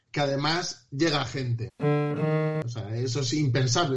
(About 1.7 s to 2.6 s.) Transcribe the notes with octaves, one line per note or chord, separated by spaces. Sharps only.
D3
D#3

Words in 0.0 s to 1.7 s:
que además llega gente.